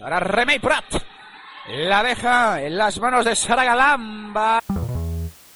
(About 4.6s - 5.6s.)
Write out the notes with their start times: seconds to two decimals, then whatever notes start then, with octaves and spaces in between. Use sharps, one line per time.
4.70 G3
4.76 E2
4.82 A#2
4.89 B2
4.95 E2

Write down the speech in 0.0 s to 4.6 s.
Ahora Remey Prat. La deja en las manos de Sara Galamba.